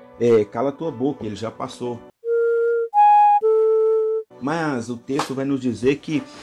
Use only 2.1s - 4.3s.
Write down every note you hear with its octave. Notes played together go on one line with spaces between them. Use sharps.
A#4
G#5
A4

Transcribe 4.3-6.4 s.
Mas o texto vai nos dizer que